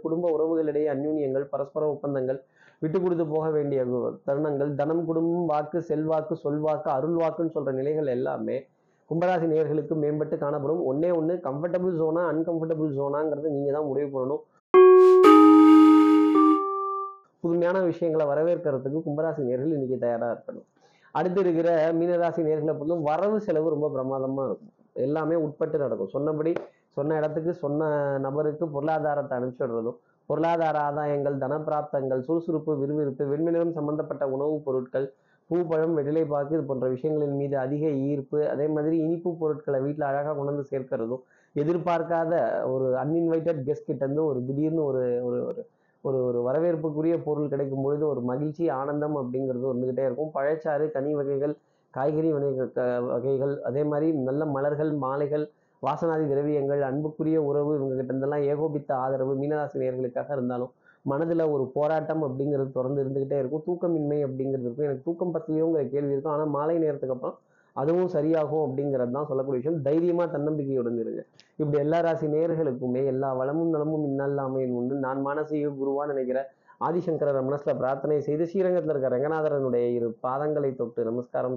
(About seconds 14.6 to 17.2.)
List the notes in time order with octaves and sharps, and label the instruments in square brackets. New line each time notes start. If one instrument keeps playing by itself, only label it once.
[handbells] F#4
[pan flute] D#4 [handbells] G#4
[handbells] G4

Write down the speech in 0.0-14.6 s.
குடும்ப உறவுகளிடையே அந்யூன்யங்கள் பரஸ்பர ஒப்பந்தங்கள் விட்டு கொடுத்து போக வேண்டிய தருணங்கள் தனம் குடும்பம் வாக்கு செல்வாக்கு சொல்வாக்கு அருள் வாக்குன்னு சொல்கிற நிலைகள் எல்லாமே கும்பராசி நேர்களுக்கு மேம்பட்டு காணப்படும். ஒன்னே ஒன்று கம்ஃபர்டபுள் ஜோனா அன்கம்ஃபர்டபுள் ஜோனாங்கிறது நீங்கள் தான் முடிவு பண்ணணும்.